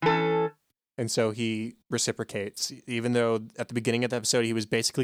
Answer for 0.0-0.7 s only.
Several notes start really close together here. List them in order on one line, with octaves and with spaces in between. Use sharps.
E3 A4 C#4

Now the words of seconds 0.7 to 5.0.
And so he reciprocates, even though at the beginning of the episode he was basically